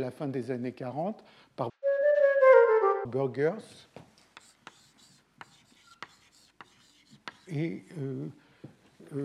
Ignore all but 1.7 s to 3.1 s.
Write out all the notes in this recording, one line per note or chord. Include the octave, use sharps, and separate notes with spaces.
C#5
D5
D5
C#5
C5
A#4
A4
G4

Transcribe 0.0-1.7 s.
la fin des années 40 par